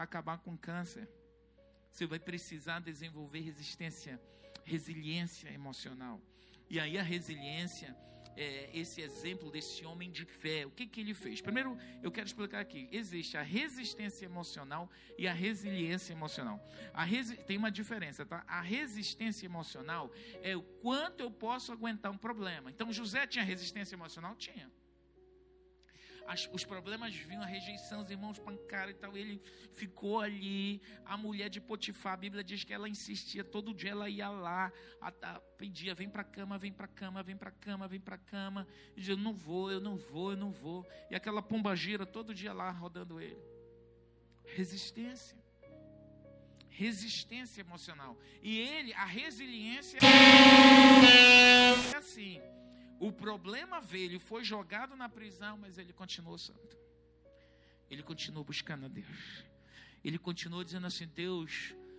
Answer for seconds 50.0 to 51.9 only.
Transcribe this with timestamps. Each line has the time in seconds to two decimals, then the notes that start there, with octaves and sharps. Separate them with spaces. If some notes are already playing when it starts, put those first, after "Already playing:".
50.03 C4 C#4
51.02 B3